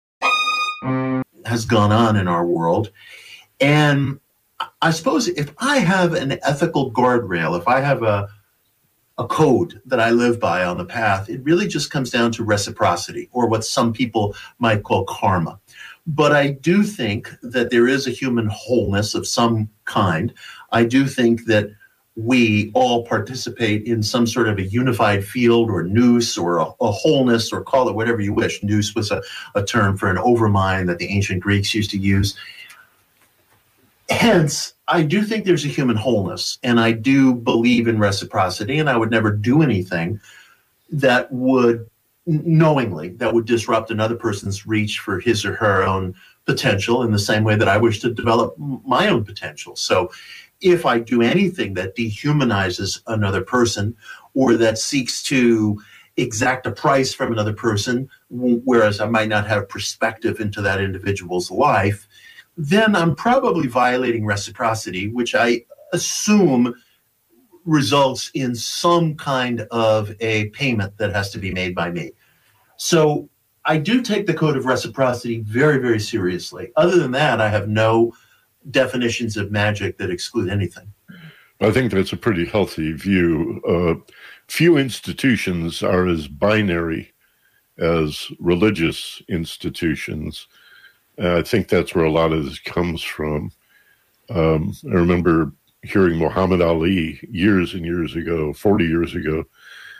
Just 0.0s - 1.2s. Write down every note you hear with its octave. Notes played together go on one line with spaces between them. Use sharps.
D#6
C3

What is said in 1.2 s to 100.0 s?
has gone on in our world. And I suppose if I have an ethical guardrail, if I have a a code that I live by on the path, it really just comes down to reciprocity or what some people might call karma. But I do think that there is a human wholeness of some kind. I do think that we all participate in some sort of a unified field or nous or a, a, wholeness or call it whatever you wish. Nous was a, a term for an overmind that the ancient Greeks used to use. Hence, I do think there's a human wholeness, and I do believe in reciprocity, and I would never do anything that would knowingly that would disrupt another person's reach for his or her own potential in the same way that I wish to develop my own potential. So if I do anything that dehumanizes another person or that seeks to exact a price from another person, whereas I might not have perspective into that individual's life, then I'm probably violating reciprocity, which I assume results in some kind of a payment that has to be made by me. So I do take the code of reciprocity very, very seriously. Other than that, I have no definitions of magic that exclude anything. I think that's a pretty healthy view. Uh, few institutions are as binary as religious institutions. Uh, I think that's where a lot of this comes from. Um, I remember hearing Muhammad Ali years and years ago, 40 years ago,